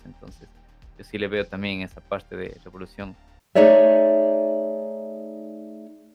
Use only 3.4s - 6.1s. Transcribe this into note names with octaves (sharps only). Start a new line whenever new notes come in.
A3 D#4 G#4 C#5 D5 E5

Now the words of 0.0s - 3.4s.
Entonces, yo sí le veo también esa parte de revolución